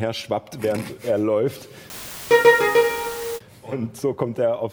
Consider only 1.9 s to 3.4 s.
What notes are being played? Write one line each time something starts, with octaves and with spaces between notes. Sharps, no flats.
A#4
A#4
G#4
A#4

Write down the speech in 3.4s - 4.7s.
Und so kommt er auf